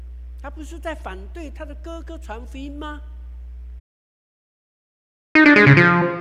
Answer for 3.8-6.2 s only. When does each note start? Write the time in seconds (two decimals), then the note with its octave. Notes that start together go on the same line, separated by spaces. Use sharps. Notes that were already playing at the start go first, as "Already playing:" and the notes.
5.35 D#4
5.46 D4
5.56 G#3
5.66 C#3
5.77 F3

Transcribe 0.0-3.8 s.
他不是在反对他的哥哥传福音吗？